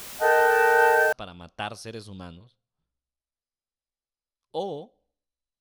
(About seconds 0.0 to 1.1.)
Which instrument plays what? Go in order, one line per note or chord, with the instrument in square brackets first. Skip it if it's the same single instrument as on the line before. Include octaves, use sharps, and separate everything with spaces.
[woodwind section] A4 A#4 D#5 F#5 G5 A5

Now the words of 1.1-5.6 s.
para matar seres humanos. O,